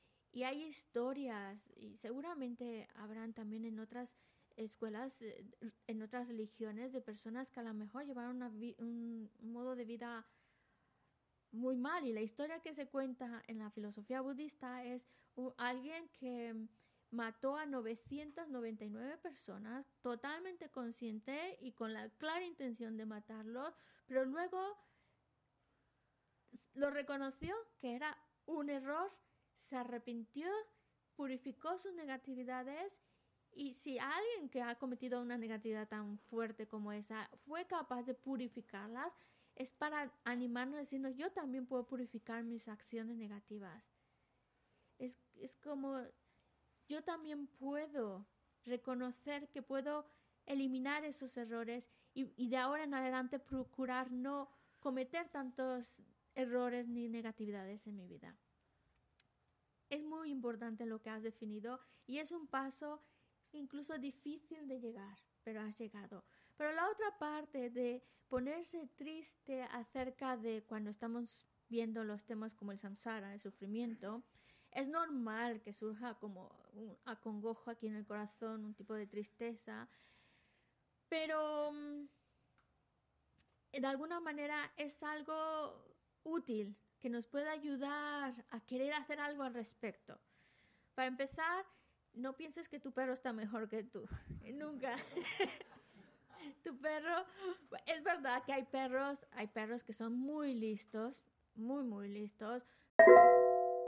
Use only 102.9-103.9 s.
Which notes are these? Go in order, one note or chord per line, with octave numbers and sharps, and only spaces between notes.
E5
F#4 B4
F5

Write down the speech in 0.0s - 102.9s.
Y hay historias, y seguramente habrán también en otras escuelas, eh, en otras religiones, de personas que a lo mejor llevaron un modo de vida muy mal. Y la historia que se cuenta en la filosofía budista es alguien que mató a 999 personas totalmente consciente y con la clara intención de matarlos, pero luego lo reconoció que era un error, se arrepintió, purificó sus negatividades y si alguien que ha cometido una negatividad tan fuerte como esa fue capaz de purificarlas, es para animarnos diciendo yo también puedo purificar mis acciones negativas. Es, es como yo también puedo reconocer que puedo eliminar esos errores y, y, de ahora en adelante procurar no cometer tantos errores ni negatividades en mi vida. Es muy importante lo que has definido y es un paso incluso difícil de llegar, pero has llegado. Pero la otra parte de ponerse triste acerca de cuando estamos viendo los temas como el samsara, el sufrimiento, es normal que surja como un acongojo aquí en el corazón, un tipo de tristeza, pero mm, de alguna manera es algo útil que nos puede ayudar a querer hacer algo al respecto. Para empezar, no pienses que tu perro está mejor que tú. Nunca. tu perro, es verdad que hay perros, hay perros que son muy listos, muy, muy listos,